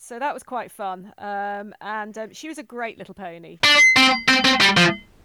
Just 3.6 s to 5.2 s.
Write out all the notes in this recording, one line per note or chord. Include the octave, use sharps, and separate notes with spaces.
D4
C4
C4
C4
G3
F3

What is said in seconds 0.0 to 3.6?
So that was quite fun. Um, and um, she was a great little pony.